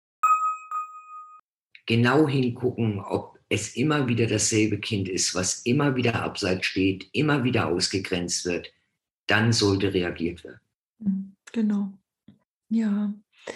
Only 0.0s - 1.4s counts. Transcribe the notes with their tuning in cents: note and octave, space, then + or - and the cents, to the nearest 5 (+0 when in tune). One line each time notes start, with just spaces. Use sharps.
D#6 +25
D#6 +0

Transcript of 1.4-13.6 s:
genau hingucken, ob es immer wieder dasselbe Kind ist, was immer wieder abseits steht, immer wieder ausgegrenzt wird, dann sollte reagiert werden. Mhm, genau. Ja.